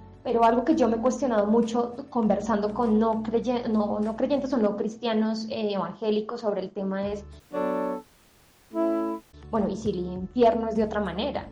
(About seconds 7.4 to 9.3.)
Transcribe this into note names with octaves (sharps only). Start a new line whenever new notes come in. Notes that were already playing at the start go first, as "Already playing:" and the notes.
F#3 B3 D4 A4 C#5
A3 C#4 E4